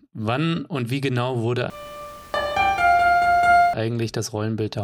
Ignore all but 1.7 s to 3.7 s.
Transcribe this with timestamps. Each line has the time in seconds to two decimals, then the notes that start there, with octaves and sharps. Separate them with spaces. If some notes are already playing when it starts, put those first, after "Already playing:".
Already playing: D5
2.34 D5
2.56 G5
2.78 F5
2.99 F5
3.22 F5
3.43 F5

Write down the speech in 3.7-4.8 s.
eigentlich das Rollenbild der